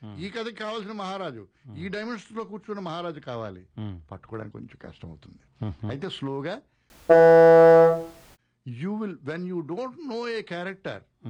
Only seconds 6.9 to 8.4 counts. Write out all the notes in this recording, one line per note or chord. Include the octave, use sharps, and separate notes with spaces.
E3